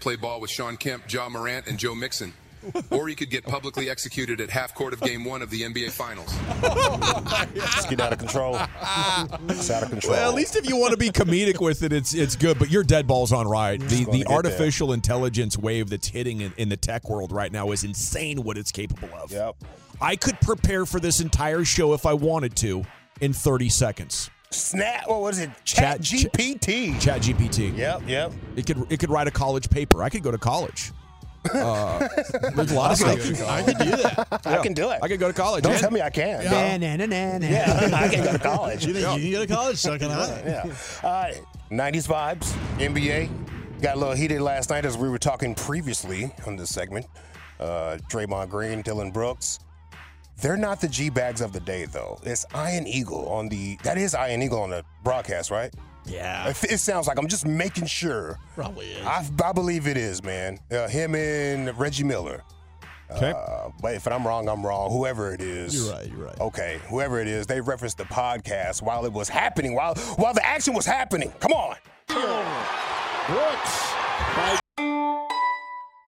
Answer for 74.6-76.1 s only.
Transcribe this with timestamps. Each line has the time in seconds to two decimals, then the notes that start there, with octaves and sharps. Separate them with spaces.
74.78 D4
75.30 B5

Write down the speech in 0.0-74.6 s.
play ball with Shawn Kemp, Ja Morant, and Joe Mixon. Or he could get publicly executed at half court of game one of the NBA Finals. Let's get out of control. It's out of control. Well, at least if you want to be comedic with it, it's it's good. But your dead balls on right. The the get artificial intelligence wave that's hitting in, in the tech world right now is insane. What it's capable of. Yep. I could prepare for this entire show if I wanted to in 30 seconds. Snap. What was it? Chat, Chat- GPT. Chat GPT. Yep, yep. It could it could write a college paper. I could go to college. Uh, there's a lot of stuff. I can do that. I can do it. I could go to college. Don't And- tell me I can't. Na, na, na, na, na. Yeah, I can go to college. You think you can go to college? So can I. Yeah. Uh, 90s vibes, NBA. Got a little heated last night as we were talking previously on this segment. Uh, Draymond Green, Dillon Brooks. They're not the G bags of the day, though. It's Ian Eagle on the. That is Ian Eagle on the broadcast, right? Yeah. It, it sounds like I'm just making sure. Probably is. I, I believe it is, man. Uh, him and Reggie Miller. Okay. Uh, but if I'm wrong, I'm wrong. Whoever it is. You're right, you're right. Okay, whoever it is, they referenced the podcast while it was happening, while while the action was happening. Come on. Brooks by